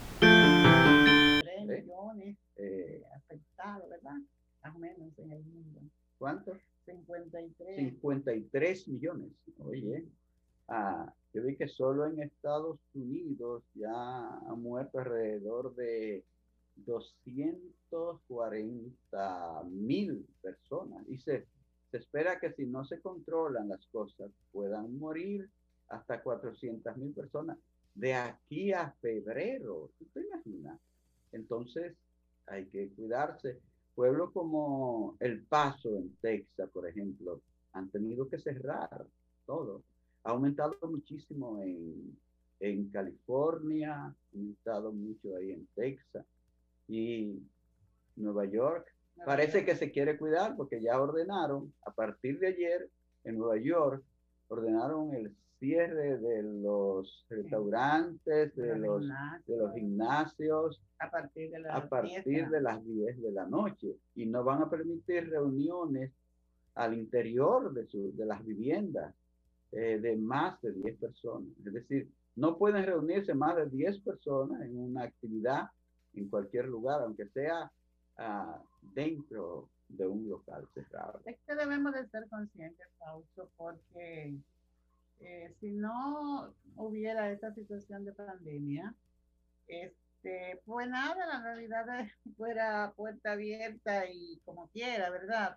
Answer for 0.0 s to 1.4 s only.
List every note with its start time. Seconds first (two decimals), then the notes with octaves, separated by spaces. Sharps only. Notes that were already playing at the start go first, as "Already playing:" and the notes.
0.22 F3 A3 G6 D7 G7
0.43 D3 F3
0.64 C3 E3
0.85 D3
1.06 D3 A6 D7 G7